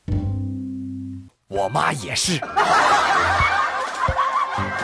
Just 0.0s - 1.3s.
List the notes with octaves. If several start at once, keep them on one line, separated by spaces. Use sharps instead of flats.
G2 C4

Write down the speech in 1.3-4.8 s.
我妈也是。